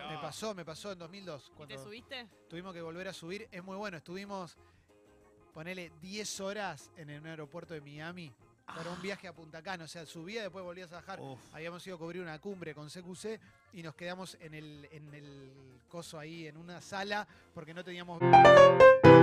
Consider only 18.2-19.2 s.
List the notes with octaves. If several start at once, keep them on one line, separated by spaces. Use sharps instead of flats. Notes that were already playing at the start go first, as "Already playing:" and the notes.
Already playing: C3 F3
G5
D5
C#5
C5
C3 E3 B4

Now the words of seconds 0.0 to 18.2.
No. me pasó, me pasó en 2002. ¿Y te Cuando subiste? tuvimos que volver a subir. Es muy bueno, estuvimos, ponele 10 horas en un aeropuerto de Miami para un viaje a Punta Cana. O sea, subía, después volvías a bajar. Uf. Habíamos ido a cubrir una cumbre con CQC y nos quedamos en el, en el coso ahí, en una sala, porque no teníamos